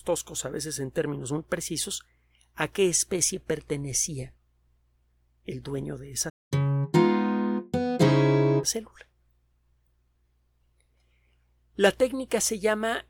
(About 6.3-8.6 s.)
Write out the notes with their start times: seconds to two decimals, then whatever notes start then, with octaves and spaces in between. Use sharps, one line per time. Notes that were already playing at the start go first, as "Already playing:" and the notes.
6.53 C#3
6.94 G#3 B3 D#4 F4
7.74 B3
7.99 C#3 C#4 D#4 E4 G#4 C5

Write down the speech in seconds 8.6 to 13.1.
célula. La técnica se llama